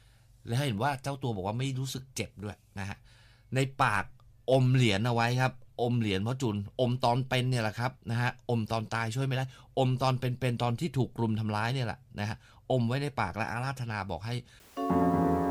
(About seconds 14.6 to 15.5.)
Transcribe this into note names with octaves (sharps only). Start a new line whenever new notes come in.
C#4 F#4 A4 C#5 F5
F2
F2
E2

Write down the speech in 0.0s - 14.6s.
และเห็นว่าเจ้าตัวบอกว่าไม่รู้สึกเจ็บด้วยนะฮะในปากอมเหรียญเอาไว้ครับ อมเหรียญพ่อจุน อมตอนเป็นเนี่ยแหละครับนะฮะอมตอนตายช่วยไม่ได้อมตอนเป็นเป็นตอนที่ถูกรุมทำร้ายเนี่ยแหละนะฮะอมไว้ในปากและอาราธนาบอกให้